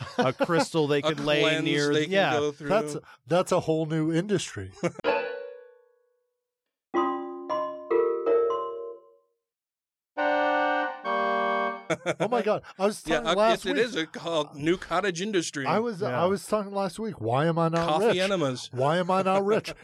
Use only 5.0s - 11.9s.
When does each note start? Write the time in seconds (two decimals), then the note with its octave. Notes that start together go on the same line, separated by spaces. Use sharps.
5.04 A#4 B4 C#5 A5
6.94 C#4 F4 D5 C6 D#6
7.50 D#5 B5 C6
7.91 F4 G4 A4 A#4
8.26 A#4 C#5 D5 E5
8.50 C6
10.18 D4 C5 D5 F#5 G5 A#5
11.05 G3 A#3 C#6 G6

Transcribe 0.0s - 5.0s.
a crystal they A could lay cleanse near? they can yeah, go. That's that's a whole new industry.